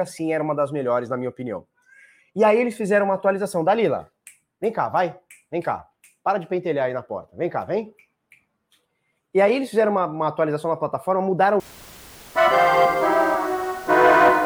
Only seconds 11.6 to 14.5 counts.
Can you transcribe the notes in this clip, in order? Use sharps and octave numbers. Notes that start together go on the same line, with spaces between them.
F4 D5 E5 F#5 B5
D#3 F3 G4 C5 F5 G6
F#3 D#4 E4 G4
F#4
D3 E3 D#4 F4 F#4 B4